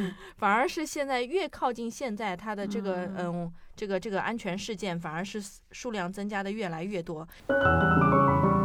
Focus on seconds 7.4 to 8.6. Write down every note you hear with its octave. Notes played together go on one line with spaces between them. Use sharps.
C#4 F#6
F#6
E2 E6
G3 F#6
E6
C#3 D6
C#4 C#6
E2 B5
G3 C#6